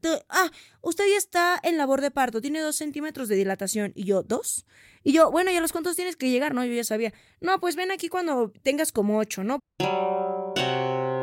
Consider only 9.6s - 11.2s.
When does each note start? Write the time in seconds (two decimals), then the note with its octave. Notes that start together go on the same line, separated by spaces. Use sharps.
9.80 F#3 G3
10.56 C3 F#4 C#5 F#5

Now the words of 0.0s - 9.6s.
ah, usted ya está en labor de parto, tiene dos centímetros de dilatación. Y yo, ¿dos? Y yo, bueno, ¿y a los cuántos tienes que llegar? No, yo ya sabía. No, pues ven aquí cuando tengas como ocho, ¿no?